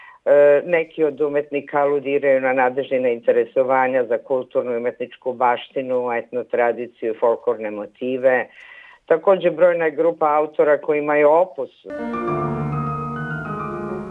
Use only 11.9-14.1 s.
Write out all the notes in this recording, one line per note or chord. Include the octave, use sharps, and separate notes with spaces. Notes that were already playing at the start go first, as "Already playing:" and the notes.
Already playing: D4
A#3
F3 D6
D2 D6
A#3
D3
A#3 D#6
A#3 D#6
A#3 D#6
D#3 F#6
D2 F6
G#3 D#6
F3 D6
G#3
F#3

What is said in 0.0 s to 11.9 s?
E, neki od umetnika aludiraju na nadežine interesovanja za kulturnu i umetničku baštinu, etno tradiciju, folklorne motive. Takođe brojna je grupa autora koji imaju opus